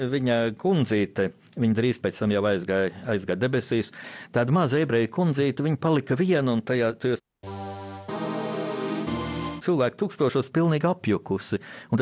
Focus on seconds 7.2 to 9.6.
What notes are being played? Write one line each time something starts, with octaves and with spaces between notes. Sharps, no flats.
G2 G3
C3 E3 G#3 A3 D#4 G4
D#2 A#2 E3 D4 C6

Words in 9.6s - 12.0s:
cilvēku tūkstošos pilnīgi apjukusi. Un